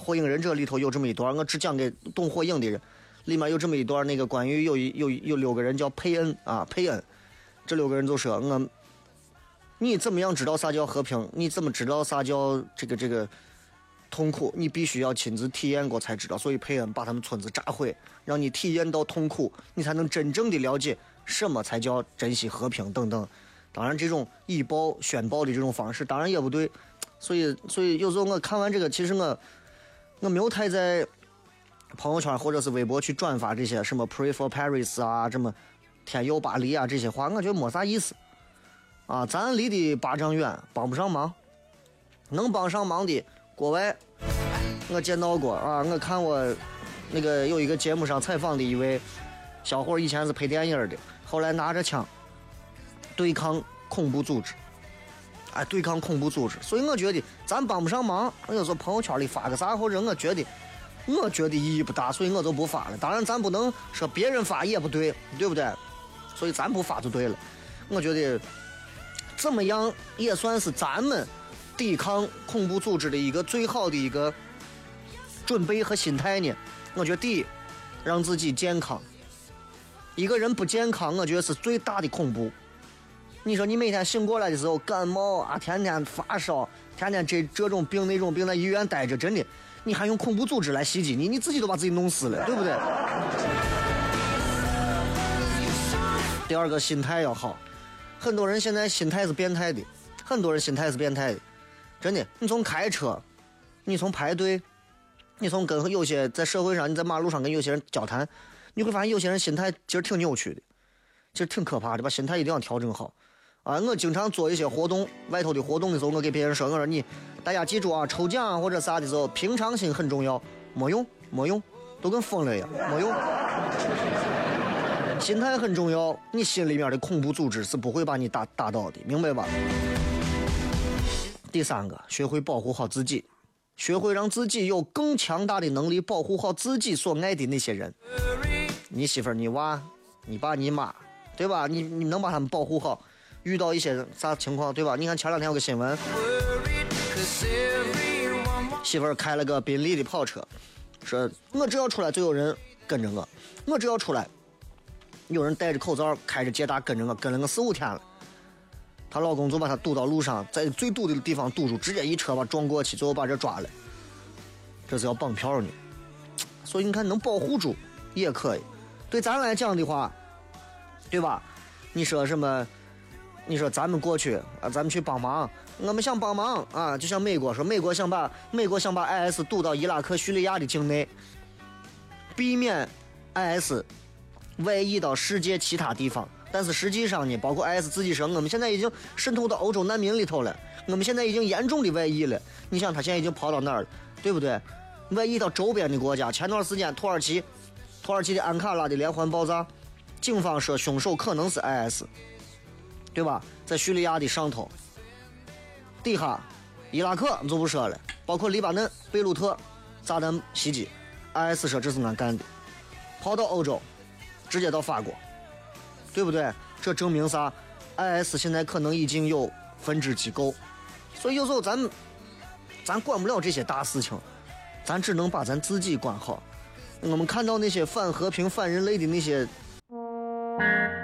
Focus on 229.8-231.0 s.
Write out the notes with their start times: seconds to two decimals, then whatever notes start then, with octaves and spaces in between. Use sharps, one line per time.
229.92 A#3
230.58 F2 G#3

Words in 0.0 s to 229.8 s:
《火影忍者》里头有这么一段，我只讲给懂火影的人。里面有这么一段那个关于有一有有六个人叫佩恩啊佩恩，这六个人就说我，你怎么样知道啥叫和平？你怎么知道啥叫这个这个痛苦？你必须要亲自体验过才知道。所以佩恩把他们村子炸毁，让你体验到痛苦，你才能真正的了解什么才叫珍惜和平等等。当然，这种以暴宣暴的这种方式当然也不对。所以，所以有时候我看完这个，其实我我没有太在 朋友圈或者是微博去转发这些什么 “Pray for Paris” 啊，这么 天佑巴黎啊这些话，我觉得没啥意思。啊，咱离的八丈远，帮不上忙。能帮上忙的，国外我见到过啊。我看我那个有一个节目上采访的一位小伙，以前是拍电影的，后来拿着枪对抗恐怖组织。哎，对抗恐怖组织，所以我觉得咱帮不上忙。我有时候朋友圈里发个啥，或者我觉得，我觉得意义不大，所以我就不发了。当然，咱不能说别人发也不对，对不对？所以咱不发就对了。我觉得怎么样也算是咱们抵抗恐怖组织的一个最好的一个准备和心态呢。我觉得第一，让自己健康。一个人不健康，我觉得是最大的恐怖。你说你每天醒过来的时候感冒啊，天天发烧，天天这这种病那种病在医院待着，真的，你还用恐怖组织来袭击你，你自己都把自己弄死了，对不对？第二个心态要好，很多人现在心态是变态的，很多人心态是变态的，真的。你从开车，你从排队，你从跟有些在社会上，你在马路上跟有些人交谈，你会发现有些人心态其实挺扭曲的，其实挺可怕的，把心态一定要调整好。啊，我经常做一些活动，外头的活动的时候，我给别人说，我说你大家记住啊，抽奖或者啥的时候，平常心很重要，没用，没用，都跟疯了一样，没用。心态很重要，你心里面的恐怖组织是不会把你打打倒的，明白吧？第三个，学会保护好自己，学会让自己有更强大的能力保护好自己所爱的那些人，你媳妇儿、你娃、你爸、你妈，对吧？你你能把他们保护好。遇到一些啥情况，对吧？你看前两天有个新闻，媳妇儿开了个宾利的跑车，说我只要出来就有人跟着我，我只要出来，有人戴着口罩开着捷达跟着我，跟了我四五天了。她老公就把她堵到路上，在最堵的地方堵住，直接一车把撞过去，最后把这抓了。这是要绑票呢，所以你看能保护住也可以。对咱来讲的话，对吧？你说什么？你说咱们过去啊，咱们去帮忙，我们想帮忙啊，就像美国说，美国想把美国想把 IS 堵到伊拉克、叙利亚的境内，避免 IS 外溢到世界其他地方。但是实际上呢，包括 IS 自己说，我们现在已经渗透到欧洲难民里头了，我们现在已经严重的外溢了。你想，他现在已经跑到哪儿了，对不对？外溢到周边的国家。前段时间，土耳其，土耳其的安卡拉的连环爆炸，警方说凶手可能是 IS。对吧？在叙利亚的上头，底下，伊拉克就不说了，包括黎巴嫩贝鲁特炸弹袭击，IS 说这是俺干的，跑到欧洲，直接到法国，对不对？这证明啥？IS 现在可能已经有分支机构，所以有时候咱咱管不了这些大事情，咱只能把咱自己管好。我们看到那些反和平、反人类的那些。